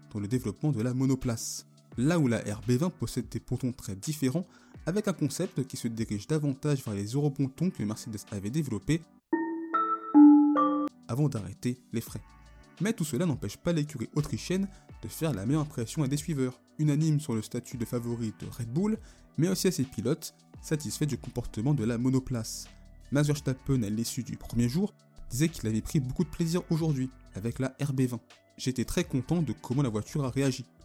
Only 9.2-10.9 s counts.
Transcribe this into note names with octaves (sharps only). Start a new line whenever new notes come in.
E4
A4 E6
D4
C5 D6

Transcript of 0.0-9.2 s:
dans le développement de la monoplace. Là où la RB20 possède des pontons très différents, avec un concept qui se dirige davantage vers les europontons que Mercedes avait développés